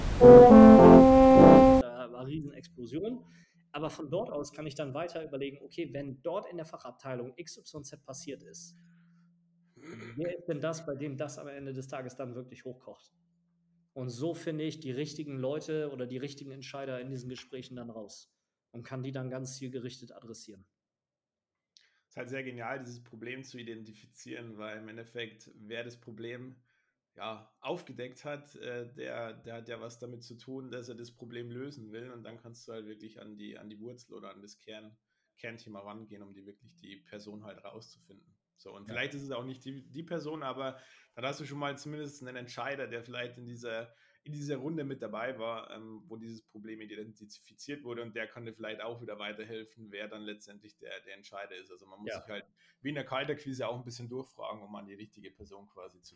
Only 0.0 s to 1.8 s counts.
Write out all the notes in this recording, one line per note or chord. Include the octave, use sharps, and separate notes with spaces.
D2 C3 F3 A3 B3
A3 C4
F2 C3 F3 A3
G1 G2 E3